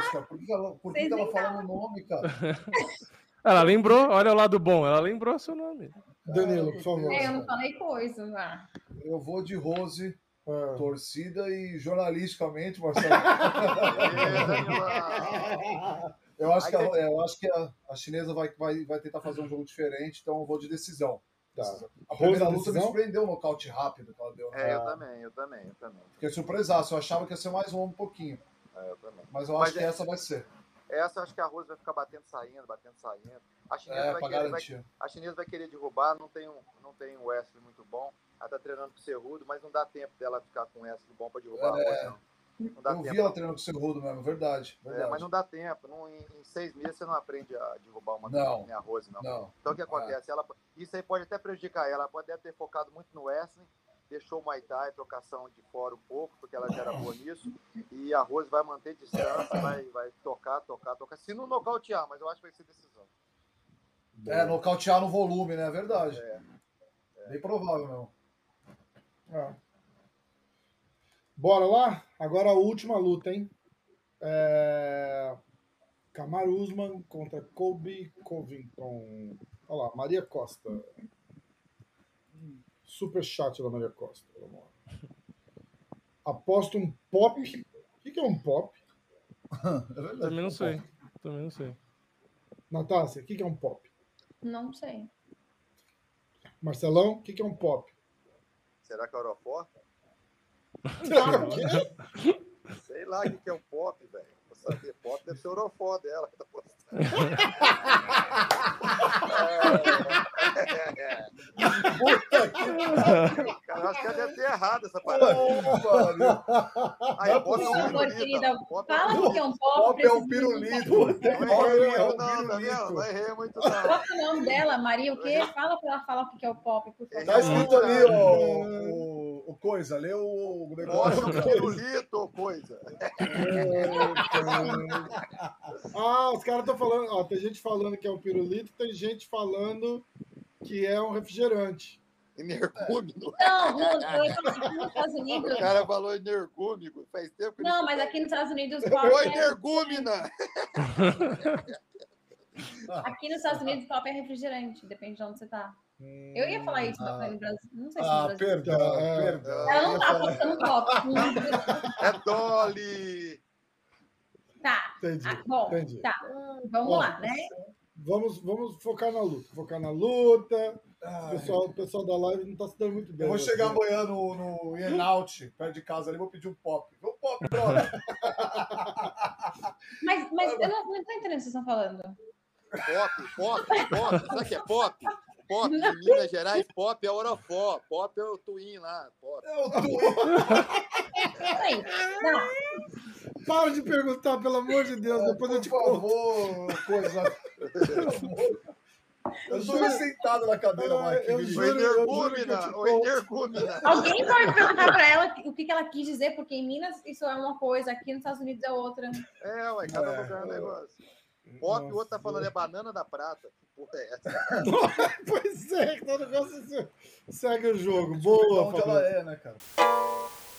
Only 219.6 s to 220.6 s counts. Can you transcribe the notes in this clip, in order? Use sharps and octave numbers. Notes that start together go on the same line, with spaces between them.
A#3 G#4 B4 D5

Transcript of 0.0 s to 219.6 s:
Deus, cara. Por que ela, por que ela fala o nome, cara? ela lembrou, olha o lado bom, ela lembrou seu nome. Danilo, por favor. É, eu não falei coisa lá. Eu vou de Rose, é. torcida e jornalisticamente, Marcelo. eu acho que, a, eu acho que a, a, chinesa vai, vai, vai tentar fazer um jogo diferente, então eu vou de decisão. Tá. A primeira luta me surpreendeu o nocaute rápido que ela deu. Né? É, eu também, eu também, eu também. Fiquei surpresaço, eu achava que ia ser mais longo um pouquinho. É, eu também. Mas eu acho Mas que é... essa vai ser. Essa eu acho que a Rose vai ficar batendo, saindo, batendo, saindo. A chinesa, é, vai, querer, vai, a chinesa vai querer derrubar, não tem um, não tem um Wesley muito bom. Ela tá treinando com o Cerrudo, mas não dá tempo dela ficar com o Wesley bom para derrubar é, não. não dá eu tempo. vi ela treinando com o Cerrudo mesmo, verdade. verdade. É, mas não dá tempo. Não, em, em, seis meses você não aprende a derrubar uma não, minha Rose, não. não. Então o que acontece? É. Ela, isso aí pode até prejudicar ela. Ela pode ter focado muito no Wesley deixou o Muay Thai, trocação de fora um pouco, porque ela já era boa nisso. E a Rose vai manter distância, vai, vai tocar, tocar, tocar. Se não nocautear, mas eu acho que vai ser decisão. É, nocautear no volume, né? É verdade. É. é. Bem provável, não. É. Bora lá? Agora a última luta, hein? É... Kamar Usman contra Colby Covington. Olha lá, Maria Costa. Super chat da Maria Costa. Vamos lá. Aposto um pop. O que é um pop? É Também não sei. Também não sei. Natácia, o que é um pop? Não sei. Marcelão, o que é um pop? Será que é Orofó? Será que é? Sei lá o que é um pop, velho. Pra saber, pop deve ser o Orofó dela que tá postando. Puta que Cara, acho que ela deve ter errado essa parada. Aí, é um pirulito. Fala o que é um pop. Pop é um pirulito. Não errei muito, não, tá vendo? Não errei muito, não. Qual é o nome dela? Maria, o quê? Fala pra ela falar o que é o pop, por favor. Tá escrito ali, ó. O coisa, lê o negócio. Mostra o pirulito, coisa. ah, os caras estão falando, ó, tem gente falando que é um pirulito, tem gente falando que é um refrigerante. Energúmico. Não, não, eu aqui nos Estados Unidos. O cara falou energúmico, faz tempo que Não, mas aqui nos Estados Unidos. Oi, energúmina! aqui nos Estados Unidos, copo é refrigerante, depende de onde você tá. Eu ia falar isso, ah, no Brasil. Não sei se ah, no Brasil. Perdão, é, perdão. Ela não tá postando copo. é Dolly! Tá. Entendi. Ah, bom, Entendi. tá. Vamos bom, lá, né? Vamos, vamos focar na luta. Focar na luta. O pessoal, o pessoal da live não está se dando muito bem. Eu vou chegar assim. amanhã no, no In-Out, perto de casa ali, vou pedir um pop. Um pop, brother. mas mas eu não, não tô entendendo o que vocês estão falando. Pop, pop, pop. Sabe o que é pop? Pop, em Minas Gerais, pop é Orofó, pop é o Twin lá. Pop. É o Twin. Para de perguntar, pelo amor de Deus, é, depois eu te favor, coisa. Eu estou sentado na cadeira, ah, Marquinhos. Eu juro, energúmina, o energúmina. Alguém pode perguntar para ela o que ela quis dizer, porque em Minas isso é uma coisa, aqui nos Estados Unidos é outra. É, ué, cada lugar é um negócio. Pop, o outro tá falando é banana da prata. Que porra é essa? pois é, que todo negócio segue o jogo. Boa, onde ela é, né, cara?